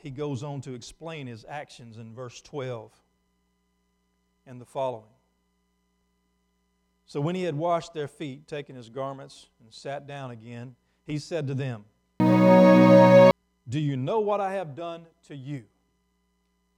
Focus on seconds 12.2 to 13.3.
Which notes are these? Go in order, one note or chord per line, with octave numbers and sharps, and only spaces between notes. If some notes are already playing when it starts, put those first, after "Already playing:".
Already playing: B2 F#3 B3 D#4
C#5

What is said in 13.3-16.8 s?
Do you know what I have done to you?